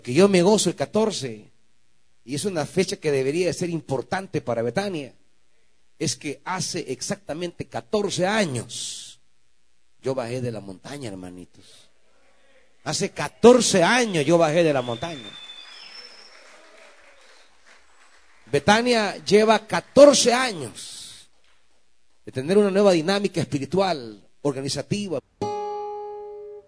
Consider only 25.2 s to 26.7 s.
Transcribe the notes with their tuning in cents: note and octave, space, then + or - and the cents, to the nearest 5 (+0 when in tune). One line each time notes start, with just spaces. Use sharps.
G#4 +0 D5 +0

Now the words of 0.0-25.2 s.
que yo me gozo el 14, y es una fecha que debería ser importante para Betania, es que hace exactamente 14 años yo bajé de la montaña, hermanitos. Hace 14 años yo bajé de la montaña. Betania lleva 14 años de tener una nueva dinámica espiritual, organizativa,